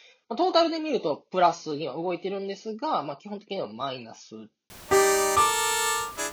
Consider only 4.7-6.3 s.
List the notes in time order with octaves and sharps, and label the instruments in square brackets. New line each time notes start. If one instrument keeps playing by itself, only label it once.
[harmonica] G3 D#4 D5 [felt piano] G4
[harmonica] A4 A#4 [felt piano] D6
[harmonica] D4 E4 G#4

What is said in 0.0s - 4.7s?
トータルで見るとプラスには動いてるんですが、まあ、基本的にはマイナスっ